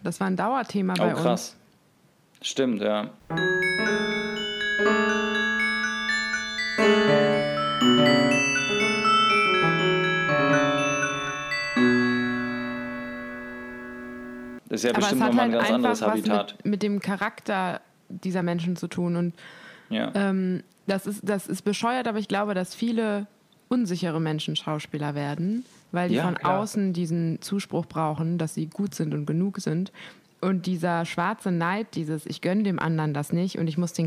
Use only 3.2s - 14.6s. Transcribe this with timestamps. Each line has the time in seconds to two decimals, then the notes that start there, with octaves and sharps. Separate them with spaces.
3.30 E3
3.37 F#3 G#6
3.62 C#7
3.78 A3
3.86 G#3 F#6
4.12 C#7
4.36 F#7
4.61 G#6
4.79 G#3
4.85 A3 D6
5.09 F#6
5.35 G#6
5.60 C#7
5.84 F#6
6.09 A6
6.33 F#6
6.58 B6
6.78 A3
6.82 G#3 F#7
7.07 D3 B6
7.33 C#7
7.57 E6
7.81 B2 F#7
7.98 D3
8.06 C#3 B6
8.31 E7
8.55 F#6
8.68 G#3
8.80 A3 C#7
9.05 E6
9.30 G#3 D7
9.46 F#3
9.54 G#6
9.62 E3
9.79 F#3 F#7
10.04 G#6
10.28 D3 C#6
10.38 C#3
10.49 D3 F#6
10.78 E7
11.02 F#6
11.27 F#6
11.51 B6
11.76 B2 G#6